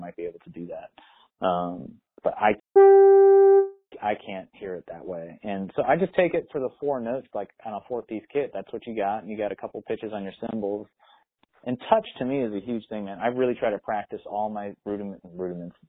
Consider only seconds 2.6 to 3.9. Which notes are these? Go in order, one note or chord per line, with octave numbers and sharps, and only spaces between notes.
G4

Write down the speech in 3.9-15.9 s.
I can't hear it that way. And so I just take it for the four notes, like on a four piece kit. That's what you got. And you got a couple pitches on your cymbals. And touch to me is a huge thing, man. I really try to practice all my rudiment, rudiments,